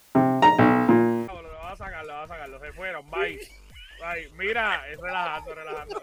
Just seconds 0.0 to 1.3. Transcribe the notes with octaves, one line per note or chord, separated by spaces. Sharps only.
C3
A#5
B1
A#2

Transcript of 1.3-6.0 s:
vamos a sacar, lo vamos a sacar. Se fueron, bye. Bye. Mira, es relajando, relajando.